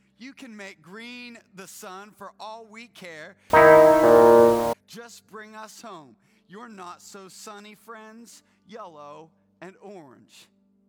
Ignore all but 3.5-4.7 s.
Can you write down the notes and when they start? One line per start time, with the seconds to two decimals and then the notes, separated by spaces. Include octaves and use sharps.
3.53 D#3 D#4 E4
4.03 A#2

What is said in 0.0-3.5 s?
You can make green the sun for all we care.